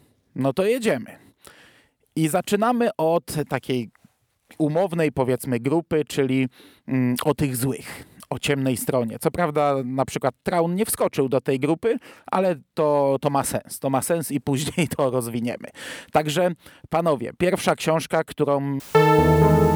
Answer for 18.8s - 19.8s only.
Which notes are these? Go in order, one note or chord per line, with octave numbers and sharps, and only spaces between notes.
D#3 A4
E2
G#3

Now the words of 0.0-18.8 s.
no to jedziemy. I zaczynamy od takiej umownej, powiedzmy, grupy, czyli mm, o tych złych, o ciemnej stronie. Co prawda, na przykład Traun nie wskoczył do tej grupy, ale to, to ma sens. To ma sens i później to rozwiniemy. Także, panowie, pierwsza książka, którą,